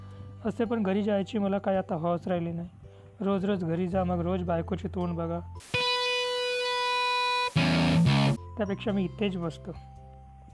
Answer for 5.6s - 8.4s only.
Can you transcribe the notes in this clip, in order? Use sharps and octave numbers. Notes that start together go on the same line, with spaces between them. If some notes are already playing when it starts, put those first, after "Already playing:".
B4
E2 C#4
C#2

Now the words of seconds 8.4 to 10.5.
त्यापेक्षा मी इथेच बसतो.